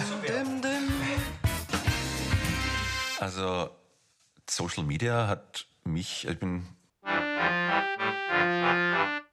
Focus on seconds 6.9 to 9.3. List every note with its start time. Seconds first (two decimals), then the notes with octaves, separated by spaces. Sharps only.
7.05 F2 E3 G3 D4
7.36 E2 D3 F3 G3 F4
7.66 F2 E3 G3 G4
7.97 A2 G3 G4
8.28 G2 D3 F3 F4
8.60 E2 C3 E3
8.91 G2 E3 G3 D4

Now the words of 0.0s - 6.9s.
düm, düm. Also Social Media hat mich, ich bin